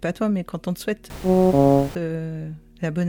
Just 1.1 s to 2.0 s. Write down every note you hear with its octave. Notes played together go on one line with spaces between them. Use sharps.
F#3
C#3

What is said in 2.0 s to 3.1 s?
euh, la bonne